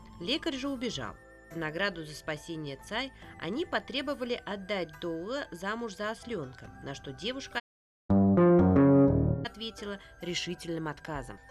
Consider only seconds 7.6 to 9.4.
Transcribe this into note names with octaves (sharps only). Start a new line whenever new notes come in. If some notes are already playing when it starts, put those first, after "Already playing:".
G2
F3
F#2
C#3
D#1